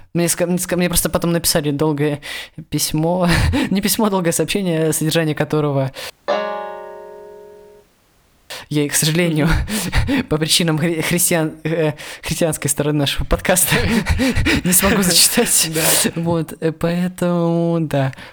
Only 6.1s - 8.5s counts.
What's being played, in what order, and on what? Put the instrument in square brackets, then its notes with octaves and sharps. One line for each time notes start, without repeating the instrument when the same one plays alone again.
[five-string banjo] F#3 G#3 G#4 D5